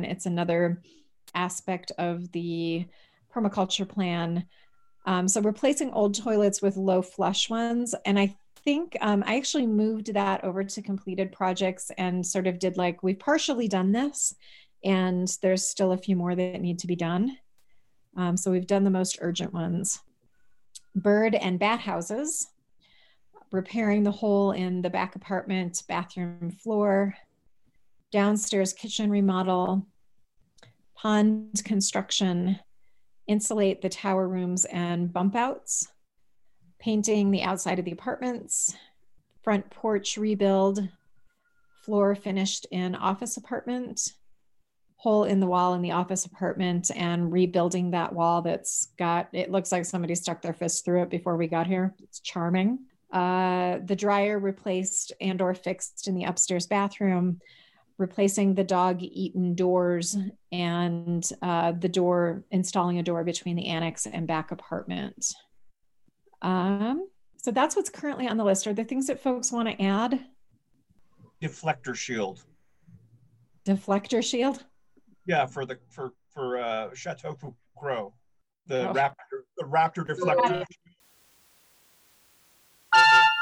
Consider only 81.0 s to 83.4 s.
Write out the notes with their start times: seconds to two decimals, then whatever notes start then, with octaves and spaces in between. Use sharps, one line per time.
82.93 A5 F6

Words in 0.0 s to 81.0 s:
It's another aspect of the permaculture plan. Um, so replacing old toilets with low flush ones. And I think um, I actually moved that over to completed projects and sort of did like, we've partially done this, and there's still a few more that need to be done. Um, so we've done the most urgent ones. Bird and bat houses repairing the hole in the back apartment bathroom floor, downstairs kitchen remodel, pond construction, insulate the tower rooms and bump outs, painting the outside of the apartments, front porch rebuild, floor finished in office apartment, hole in the wall in the office apartment, and rebuilding that wall that's got, it looks like somebody stuck their fist through it before we got here. It's charming. Uh, the dryer replaced and or fixed in the upstairs bathroom replacing the dog eaten doors and uh, the door installing a door between the annex and back apartment. Um, so that's what's currently on the list. Are there things that folks want to add? Deflector shield. Deflector shield yeah for the for for uh chateau crow the oh. raptor the raptor deflector